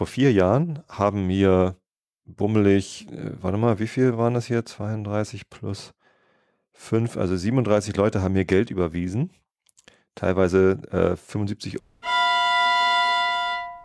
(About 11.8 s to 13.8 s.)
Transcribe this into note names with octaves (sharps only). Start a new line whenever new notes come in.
F5 B5